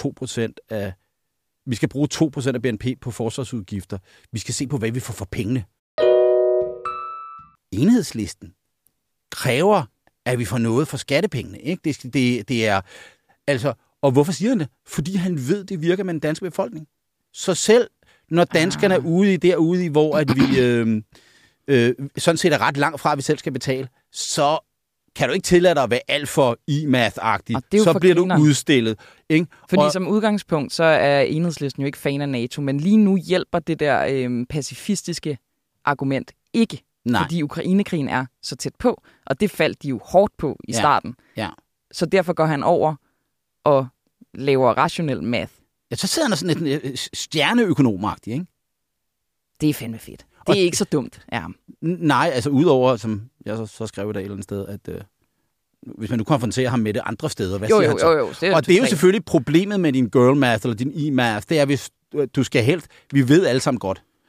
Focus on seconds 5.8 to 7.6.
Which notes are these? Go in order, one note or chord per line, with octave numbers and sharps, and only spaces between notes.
F#4 A#4 B4 D5 D#5
D6 E6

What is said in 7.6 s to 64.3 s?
Enhedslisten kræver, at vi får noget for skattepengene. Ikke? Det, det, det er, altså, og hvorfor siger han det? Fordi han ved, det virker med den danske befolkning. Så selv når danskerne er ude i derude i, hvor at vi øh, øh, sådan set er ret langt fra, at vi selv skal betale, så kan du ikke tillade dig at være alt for e-math-agtig. Er jo Så bliver du grineren. udstillet. Ikke? Fordi og, som udgangspunkt, så er enhedslisten jo ikke fan af NATO, men lige nu hjælper det der øhm, pacifistiske argument ikke. Nej. Fordi Ukrainekrigen er så tæt på, og det faldt de jo hårdt på i Ja. starten. Ja. Så derfor går han over og laver rationel math. Ja, så sidder han sådan lidt øh, stjerneøkonomagtig, ikke? Det er fandme fedt. Det Og er ikke så dumt af ham. N- Nej, altså udover, som jeg så, så skrev i dag et eller andet sted, at øh, hvis man nu konfronterer ham med det andre steder, hvad Jo, siger jo, han så? jo, jo, det og det er jo selvfølgelig problemet med din girl math eller din e-math, det er, hvis du skal helt, vi ved alle sammen godt,